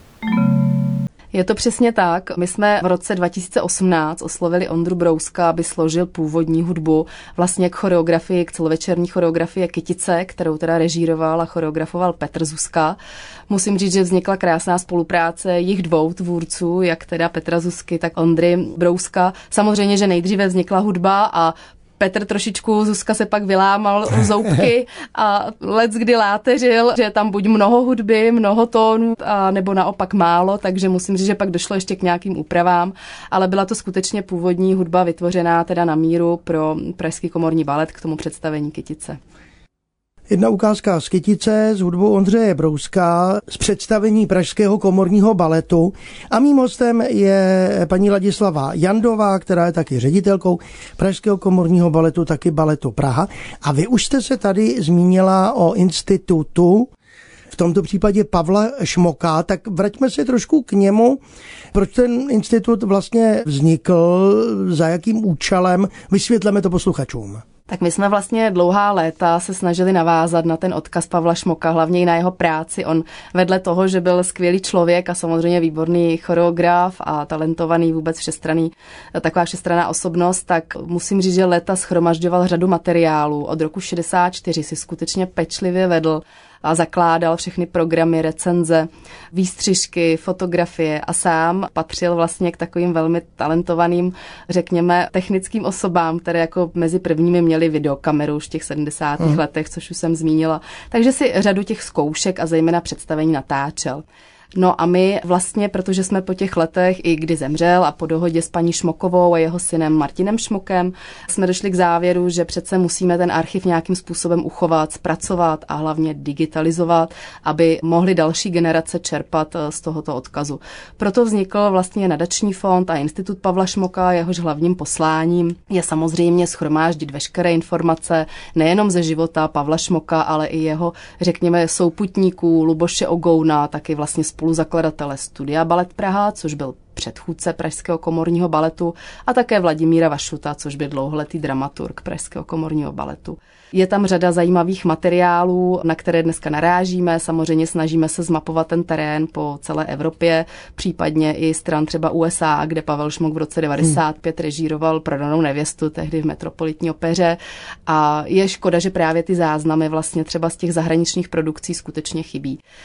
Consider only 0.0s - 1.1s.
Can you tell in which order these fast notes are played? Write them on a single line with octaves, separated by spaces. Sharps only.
A3 F#3 B3 C#3